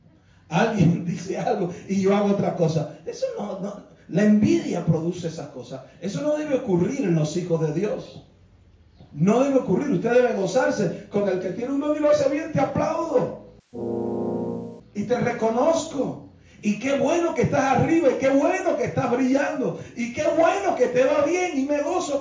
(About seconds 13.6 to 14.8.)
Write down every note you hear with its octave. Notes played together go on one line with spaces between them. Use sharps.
F2 A#2 F3 G#3 B3 A#4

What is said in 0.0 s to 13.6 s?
Alguien dice algo y yo hago otra cosa. Eso no, la envidia produce esas cosas. Eso no debe ocurrir en los hijos de Dios. No debe ocurrir. Usted debe gozarse con el que tiene un don y lo hace bien. Te aplaudo